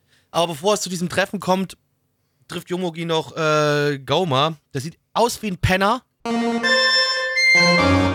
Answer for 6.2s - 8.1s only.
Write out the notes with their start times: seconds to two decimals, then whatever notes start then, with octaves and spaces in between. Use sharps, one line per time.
6.25 A#3
6.63 C5 A6
7.36 C7
7.55 F3 C5
7.78 F#2 C#4 D#4 D6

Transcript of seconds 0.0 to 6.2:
Aber bevor es zu diesem Treffen kommt, trifft Yomogi noch äh, Gauma. Der sieht aus wie ein Penner,